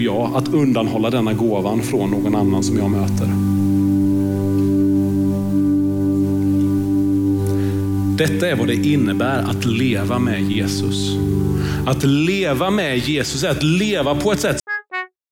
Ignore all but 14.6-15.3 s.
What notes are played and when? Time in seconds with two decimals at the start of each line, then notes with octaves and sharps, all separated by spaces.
14.68 G#4
14.93 F#4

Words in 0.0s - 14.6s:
jag att undanhålla denna gåvan från någon annan som jag möter? Detta är vad det innebär att leva med Jesus. Att leva med Jesus är att leva på ett sätt